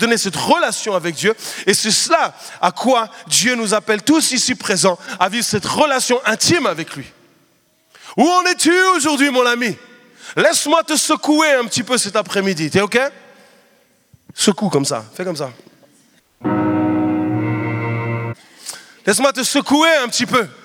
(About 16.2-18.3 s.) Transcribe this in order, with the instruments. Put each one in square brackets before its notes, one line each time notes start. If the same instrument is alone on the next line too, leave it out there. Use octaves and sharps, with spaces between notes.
[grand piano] G#2 D#3 F#3 [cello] B2
[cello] A#2